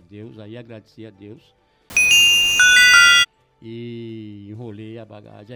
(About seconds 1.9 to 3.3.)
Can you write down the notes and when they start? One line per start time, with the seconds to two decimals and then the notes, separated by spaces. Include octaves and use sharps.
1.97 D#7
2.11 F7
2.60 F#6
2.76 B6
2.94 F6